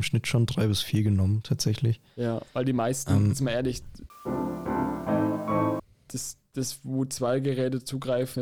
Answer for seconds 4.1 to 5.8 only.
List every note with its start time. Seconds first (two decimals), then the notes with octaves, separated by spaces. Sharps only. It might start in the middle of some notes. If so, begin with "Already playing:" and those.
Already playing: D6
4.25 C#2 C3 F3 A3 D4
4.66 C#2 C3 F3 A3 D4
5.06 A2 E3 A3 C4 D#4
5.47 A2 E3 A3 C4 D#4 C#6